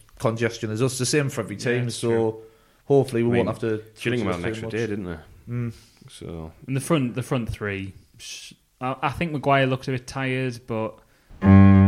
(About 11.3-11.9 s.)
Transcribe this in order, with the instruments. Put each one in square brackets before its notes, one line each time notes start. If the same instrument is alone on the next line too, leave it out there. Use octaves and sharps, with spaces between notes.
[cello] G2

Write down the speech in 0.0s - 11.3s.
congestion as us, the same for every team. it's so true. hopefully we I mean, won't have to. Gillingham had an too extra much. day, didn't they? Mm. So and the front the front three. I, I think Maguire looked a bit tired, but